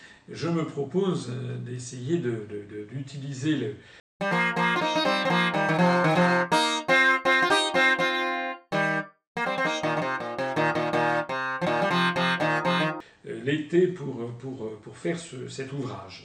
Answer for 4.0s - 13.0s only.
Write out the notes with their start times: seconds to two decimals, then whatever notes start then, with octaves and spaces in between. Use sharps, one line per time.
4.21 G3
4.31 F3 A#3
4.56 F3 A#3
4.76 F4
4.81 A#3 D#4
4.95 D#4
5.05 G3 C4
5.25 C4
5.30 F3 A#3
5.54 D#3 G3
5.69 D#3
5.79 C3 F3
6.04 D#3
6.15 C3 F3
6.52 A#3 D#4
6.88 C4 F4
7.25 C4 F4
7.42 F4
7.50 D#4 G4
7.74 C4 F4
7.99 C4 F4
8.72 D#3 G3
9.37 A#3
9.46 G3 C4
9.58 C4
9.65 A#3 D#4
9.83 A#2 D#3
9.97 D#3
10.02 C3
10.20 A#2
10.38 C3
10.56 A#2 D#3
10.75 A#2 D#3
10.93 A#2 D#3
11.29 C3
11.62 F3
11.66 A#2 D#3
11.82 G3
11.90 C3 F3
12.16 C3 F3
12.40 A#2 D#3
12.65 C3 F3
12.80 D#3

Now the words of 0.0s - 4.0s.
Je me propose euh, d'essayer d'utiliser